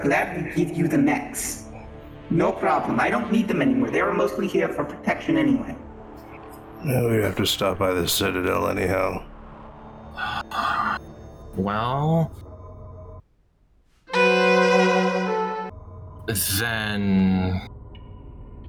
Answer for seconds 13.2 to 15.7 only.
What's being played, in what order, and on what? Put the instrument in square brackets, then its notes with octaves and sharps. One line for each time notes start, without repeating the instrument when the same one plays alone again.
[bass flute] F#3 [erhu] B4 [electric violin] C5
[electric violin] A4